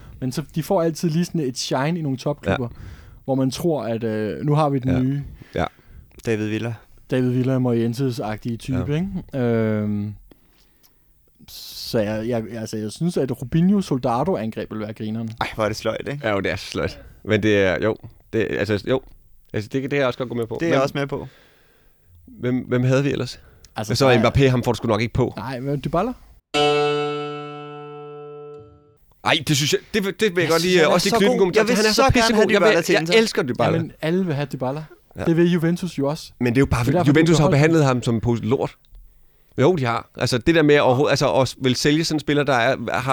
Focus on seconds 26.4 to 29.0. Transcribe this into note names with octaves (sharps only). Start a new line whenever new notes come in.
D3 D4 F#5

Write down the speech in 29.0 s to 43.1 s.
Nej, det synes jeg, det, det vil jeg, Jeg godt lige, er også lige så knytte en Jeg vil. Han er så så gerne pissegod. have Jeg, Dybala vil, til jeg elsker Dybala. Ja, men alle vil have Dybala. Ja. Det vil Juventus jo også. Men det er jo bare, Det er fordi derfor, Juventus har behandlet ham som en pose lort. Jo, de har. Altså det der med at, altså, at vil sælge sådan en spiller, der er, har,